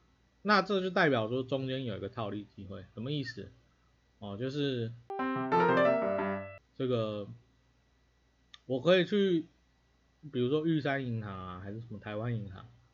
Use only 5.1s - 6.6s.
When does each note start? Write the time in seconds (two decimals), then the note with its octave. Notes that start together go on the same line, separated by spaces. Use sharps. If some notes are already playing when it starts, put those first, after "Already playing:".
Already playing: G4
5.19 C4
5.36 C3
5.52 F3 A4
5.60 A#4
5.68 C3 C5
5.77 D5
5.85 A#3 E5
6.02 G2
6.18 G2